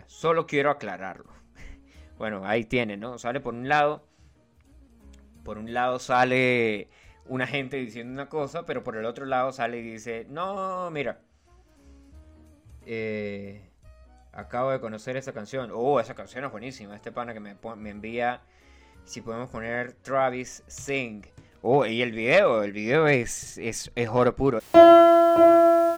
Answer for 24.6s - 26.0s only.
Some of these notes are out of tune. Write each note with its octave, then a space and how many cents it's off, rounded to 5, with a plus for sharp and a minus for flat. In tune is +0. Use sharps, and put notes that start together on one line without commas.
E4 +40
E4 +35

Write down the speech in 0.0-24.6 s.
Solo quiero aclararlo. Bueno, ahí tiene, ¿no? Sale por un lado, por un lado sale una gente diciendo una cosa, pero por el otro lado sale y dice, no, mira, eh, acabo de conocer esa canción. Oh, esa canción es buenísima. Este pana que me, me envía, si podemos poner Travis Sing. Oh, y el video, el video es, es, es oro puro.